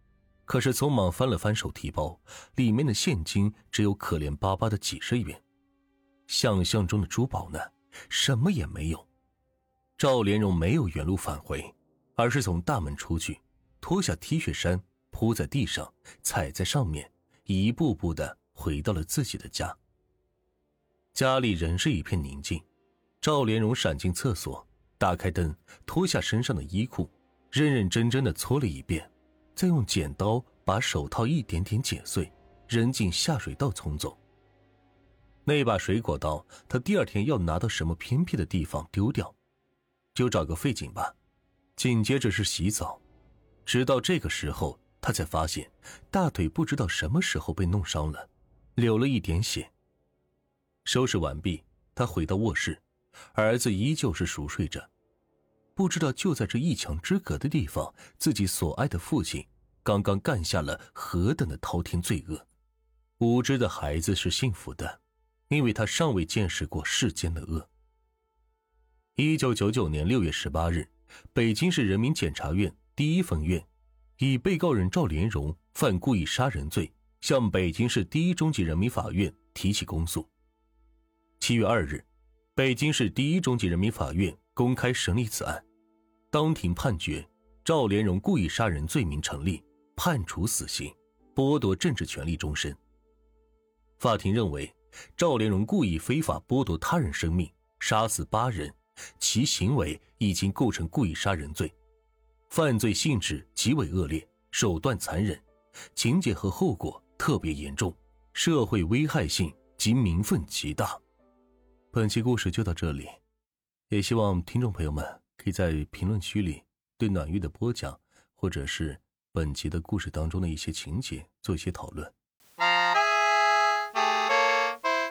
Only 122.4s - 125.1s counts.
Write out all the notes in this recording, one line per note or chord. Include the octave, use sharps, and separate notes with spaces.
F3 F5 A#5
G#4 E5 G#5
A3 G4 G#4
A#3 A4 C#5
E4 C5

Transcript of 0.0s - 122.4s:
可是匆忙翻了翻手提包，里面的现金只有可怜巴巴的几十元。想象中的珠宝呢？什么也没有。赵连荣没有原路返回，而是从大门出去，脱下 T 恤衫 铺在地上，踩在上面。一步步的回到了自己的家。家里仍是一片宁静。赵连荣闪进厕所，打开灯，脱下身上的衣裤，认认真真的搓了一遍，再用剪刀把手套一点点剪碎，扔进下水道冲走。那把水果刀，他第二天要拿到什么偏僻的地方丢掉，就找个废井吧。紧接着是洗澡，直到这个时候。他才发现，大腿不知道什么时候被弄伤了，流了一点血。收拾完毕，他回到卧室，儿子依旧是熟睡着。不知道就在这一墙之隔的地方，自己所爱的父亲刚刚干下了何等的滔天罪恶。无知的孩子是幸福的，因为他尚未见识过世间的恶。一九九九年六月十八日，北京市人民检察院第一分院。以被告人赵连荣犯故意杀人罪，向北京市第一中级人民法院提起公诉。七月二日，北京市第一中级人民法院公开审理此案，当庭判决赵连荣故意杀人罪名成立，判处死刑，剥夺政治权利终身。法庭认为，赵连荣故意非法剥夺他人生命，杀死八人，其行为已经构成故意杀人罪。犯罪性质极为恶劣，手段残忍，情节和后果特别严重，社会危害性及民愤极大。本期故事就到这里，也希望听众朋友们可以在评论区里对暖玉的播讲，或者是本集的故事当中的一些情节做一些讨论。